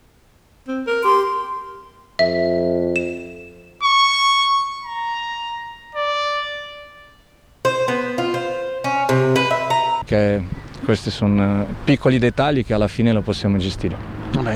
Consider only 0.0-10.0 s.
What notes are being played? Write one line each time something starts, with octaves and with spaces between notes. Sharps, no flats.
C4
A#4
G4 C6
F2 E5
E7
C#6
A#5
D5
C5
B3
F4
C5
C#4
C3
B4
E5
A#5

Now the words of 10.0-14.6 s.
che questi sono piccoli dettagli che alla fine lo possiamo gestire. Vabbè,